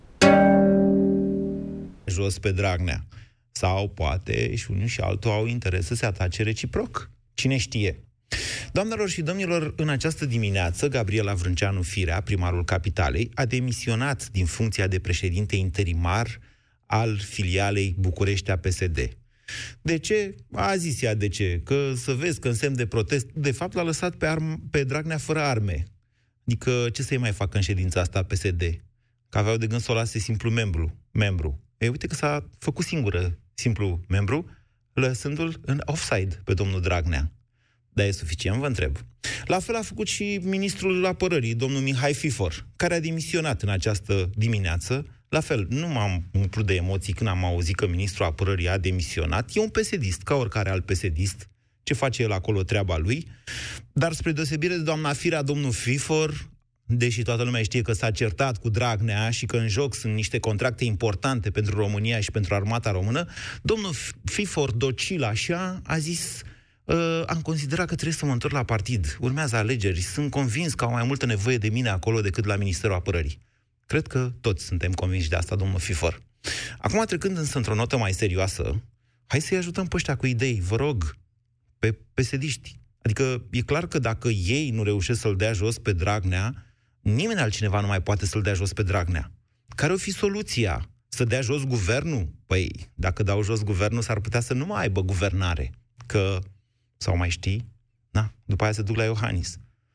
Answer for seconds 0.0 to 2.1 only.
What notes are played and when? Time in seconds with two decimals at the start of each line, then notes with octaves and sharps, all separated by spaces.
0.21 D#2 G3 C#4